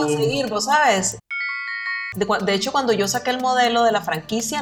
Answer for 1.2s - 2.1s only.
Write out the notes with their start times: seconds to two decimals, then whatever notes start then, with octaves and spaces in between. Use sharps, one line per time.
1.31 F6 C#7
1.40 B6
1.49 C#6 C7
1.68 C#6 A#6
1.86 C#6 A#6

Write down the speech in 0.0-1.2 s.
a seguir, vos sabes.